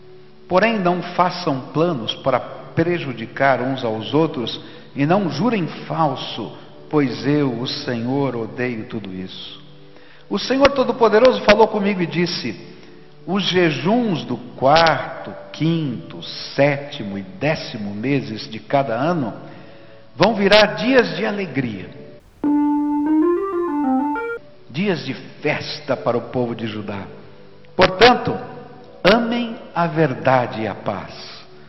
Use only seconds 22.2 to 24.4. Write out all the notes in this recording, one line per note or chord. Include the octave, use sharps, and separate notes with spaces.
D4
D#4
F4
G4
F4
D4
C4
D4
A#4